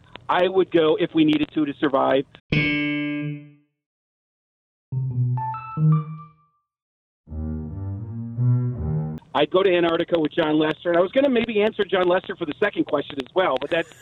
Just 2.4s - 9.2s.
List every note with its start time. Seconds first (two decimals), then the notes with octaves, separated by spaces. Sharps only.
2.52 D3
4.92 C3
5.11 B2
5.37 A5
5.54 E6
5.77 D#3
5.92 D6
7.29 D#2
7.67 G2
7.98 A#2
8.36 B2
8.75 D#2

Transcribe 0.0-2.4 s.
I would go if we needed to to survive.